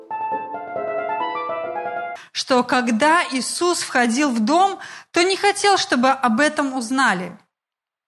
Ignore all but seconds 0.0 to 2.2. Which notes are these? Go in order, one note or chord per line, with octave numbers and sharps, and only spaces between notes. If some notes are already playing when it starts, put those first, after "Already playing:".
Already playing: E4 A4 C5
A5
A5
D4 A4 C5 A5
F5
F5
D4 G#4 C5 E5
E5
F5
A5
E4 B4 B5
D6
E5
F4 B4 F5
G#5
F5
F5